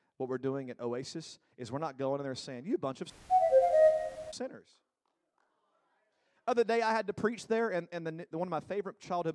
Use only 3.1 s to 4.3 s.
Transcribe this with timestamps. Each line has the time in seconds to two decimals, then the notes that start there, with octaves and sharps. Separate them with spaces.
3.30 F#5
3.41 E5
3.51 C5
3.62 F5
3.72 D#5